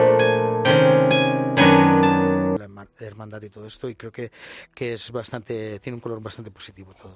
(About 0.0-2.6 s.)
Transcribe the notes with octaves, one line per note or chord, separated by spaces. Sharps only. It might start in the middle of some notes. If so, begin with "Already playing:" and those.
Already playing: A#2 F3 A3 D4 A5
G#5
C3 D#3 G#3 C#4 G5
G#5
F#2 D#3 F#3 B3 D4 G#5
A5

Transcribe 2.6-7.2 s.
la herma- hermandad y todo esto. Y creo que, que es bastante, tiene un color bastante positivo todo.